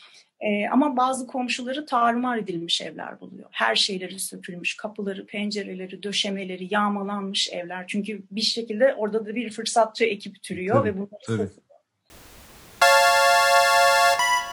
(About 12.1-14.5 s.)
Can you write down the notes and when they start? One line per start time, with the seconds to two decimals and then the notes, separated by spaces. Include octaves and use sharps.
12.82 C#5 F5 A5
14.19 B5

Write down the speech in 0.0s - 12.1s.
E, ama bazı komşuları tarumar edilmiş evler buluyor. Her şeyleri sökülmüş, kapıları, pencereleri, döşemeleri yağmalanmış evler. Çünkü bir şekilde orada da bir fırsatçı ekip türüyor tabii, ve bunları